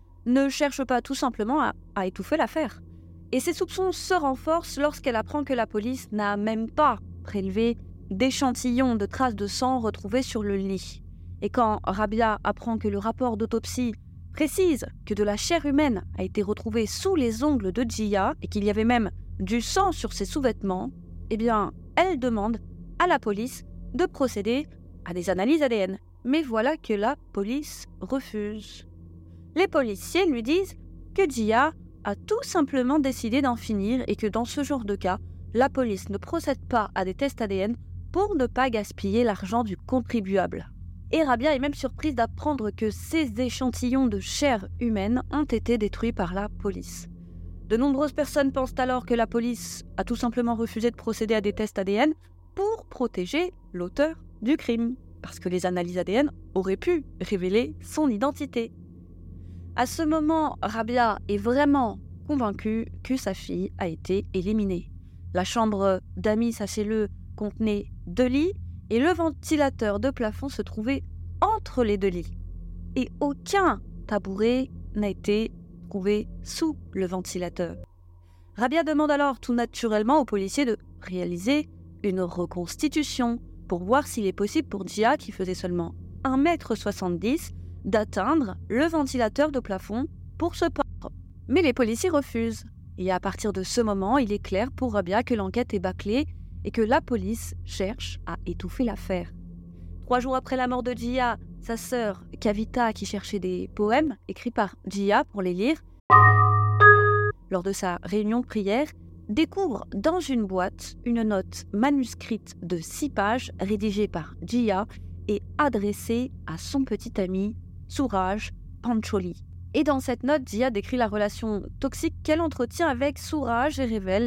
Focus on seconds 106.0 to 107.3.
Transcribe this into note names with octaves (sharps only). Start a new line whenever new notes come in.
G#2 F#5 D6 D#6 A#6
G#4 D#6 G#6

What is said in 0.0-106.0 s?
ne cherche pas tout simplement à, étouffer l'affaire. Et ses soupçons se renforcent lorsqu'elle apprend que la police n'a même pas prélevé d'échantillons de traces de sang retrouvés sur le lit. Et quand Rabia apprend que le rapport d'autopsie précise que de la chair humaine a été retrouvée sous les ongles de Jia et qu'il y avait même du sang sur ses sous-vêtements, eh bien, elle demande à la police de procéder à des analyses ADN. Mais voilà que la police refuse. Les policiers lui disent que Jia a tout simplement décidé d'en finir et que dans ce genre de cas, la police ne procède pas à des tests ADN pour ne pas gaspiller l'argent du contribuable. Et Rabia est même surprise d'apprendre que ces échantillons de chair humaine ont été détruits par la police. De nombreuses personnes pensent alors que la police a tout simplement refusé de procéder à des tests ADN pour protéger l'auteur du crime, parce que les analyses ADN auraient pu révéler son identité. À ce moment, Rabia est vraiment convaincue que sa fille a été éliminée. La chambre d'amis, sachez-le, contenait deux lits et le ventilateur de plafond se trouvait entre les deux lits. Et aucun tabouret n'a été trouvé sous le ventilateur. Rabia demande alors tout naturellement aux policiers de réaliser une reconstitution pour voir s'il est possible pour Dia, qui faisait seulement 1m70, d'atteindre le ventilateur de plafond pour se pendre. Mais les policiers refusent. Et à partir de ce moment, il est clair pour Rabia que l'enquête est bâclée et que la police cherche à étouffer l'affaire. Trois jours après la mort de Jia, sa sœur Kavita, qui cherchait des poèmes écrits par Jia pour les lire